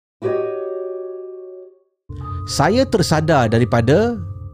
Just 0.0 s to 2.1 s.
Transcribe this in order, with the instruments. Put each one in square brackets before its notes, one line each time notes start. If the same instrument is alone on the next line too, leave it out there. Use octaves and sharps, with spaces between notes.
[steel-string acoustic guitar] E4 F#4 G4 B4 C#5 D#5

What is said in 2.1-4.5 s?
Saya tersadar daripada